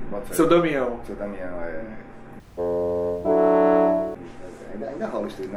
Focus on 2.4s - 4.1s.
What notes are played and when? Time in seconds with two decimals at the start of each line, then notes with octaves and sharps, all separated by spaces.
2.58 F2
3.25 F#3 D4 E4 A4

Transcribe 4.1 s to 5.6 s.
Ainda, ainda rola isso, né?